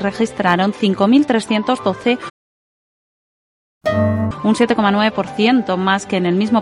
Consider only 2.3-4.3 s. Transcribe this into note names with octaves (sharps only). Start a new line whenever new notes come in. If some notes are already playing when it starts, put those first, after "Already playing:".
G2 A3 D#5 E5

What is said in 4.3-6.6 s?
un 7,9% más que en el mismo